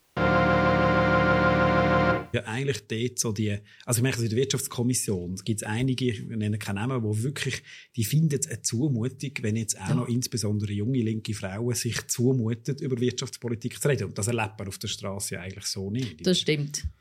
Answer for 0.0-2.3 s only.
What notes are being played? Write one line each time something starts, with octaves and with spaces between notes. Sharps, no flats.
D#2 A#2 D3 F#3 C5 F5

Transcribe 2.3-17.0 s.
ja eigentlich dort so die, also ich merke, in der Wirtschaftskommission gibt es einige, ich nenne keine Namen, wo wirklich, die finden es eine Zumutung, wenn jetzt auch ja. noch insbesondere junge linke Frauen sich zumuten, über Wirtschaftspolitik zu reden. Und das erlebt man auf der Straße ja eigentlich so nicht. Das stimmt.